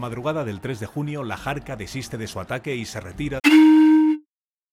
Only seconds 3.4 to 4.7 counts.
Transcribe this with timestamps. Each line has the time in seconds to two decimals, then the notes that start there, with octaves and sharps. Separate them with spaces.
3.45 D4
3.50 D#4